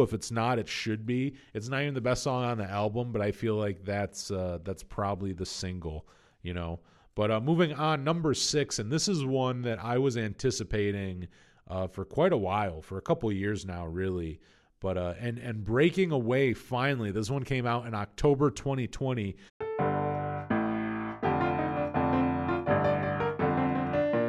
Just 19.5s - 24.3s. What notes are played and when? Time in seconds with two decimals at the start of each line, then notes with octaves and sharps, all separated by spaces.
19.60 A4
19.79 G1 G2 D3
20.50 A1 A2
21.23 F1 F2 D3 G4
21.41 F4
21.58 D#4
21.77 D4
21.94 F1 F2 D3 D4
22.13 C4
22.48 F4
22.66 A1 G2 D3 D5
22.84 D5
23.03 D5
23.20 A#4
23.39 G1 F2 D3 A4
23.57 C4
23.75 C4
23.93 D4
24.13 A#2